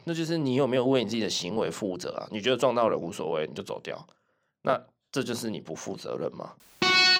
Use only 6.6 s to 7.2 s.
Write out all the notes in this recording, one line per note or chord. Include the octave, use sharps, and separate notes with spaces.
F#4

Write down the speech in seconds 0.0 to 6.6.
那就是你有没有为你自己的行为负责啊？你觉得撞到人无所谓，你就走掉，那这就是你不负责任嘛？